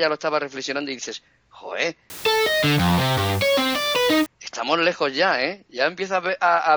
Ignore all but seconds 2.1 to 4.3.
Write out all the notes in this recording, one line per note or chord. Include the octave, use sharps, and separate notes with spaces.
A4
D#5
D3
F2
C3
G2
C#5
C4
D5
B4
D#4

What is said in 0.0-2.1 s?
ella lo estaba reflexionando y dices, joder,